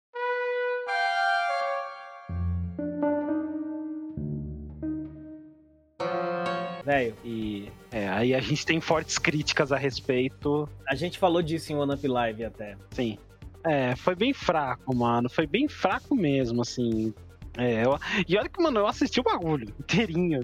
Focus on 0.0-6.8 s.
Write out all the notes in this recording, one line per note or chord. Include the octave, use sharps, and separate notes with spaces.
B4
F5 G5 D6 F6
C#5
F2
D4
D4
D#4
D2
D#4
F3 F#3
C#5